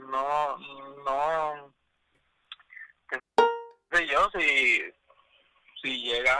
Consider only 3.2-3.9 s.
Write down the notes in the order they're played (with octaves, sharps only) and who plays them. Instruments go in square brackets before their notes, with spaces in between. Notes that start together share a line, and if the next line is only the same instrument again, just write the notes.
[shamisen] A#4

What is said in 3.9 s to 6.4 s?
sé yo, si si llegas